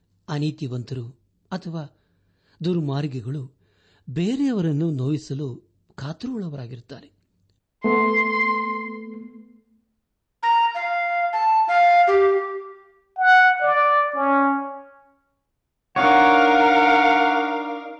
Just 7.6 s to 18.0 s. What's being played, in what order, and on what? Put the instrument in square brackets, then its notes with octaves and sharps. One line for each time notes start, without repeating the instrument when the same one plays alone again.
[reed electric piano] A3 B3 [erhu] C6
[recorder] A#5
F5
A5
F5
G4
[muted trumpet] F#5
D5
C#4
[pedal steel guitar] D4 D#4 C#5 [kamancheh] A#4 F5 [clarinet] F#5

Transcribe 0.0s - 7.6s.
ಅನೀತಿವಂತರು ಅಥವಾ ದುರ್ಮಾರ್ಗಿಗಳು ಬೇರೆಯವರನ್ನು ನೋಯಿಸಲು ಕಾತುರುಳ್ಳವರಾಗಿರುತ್ತಾರೆ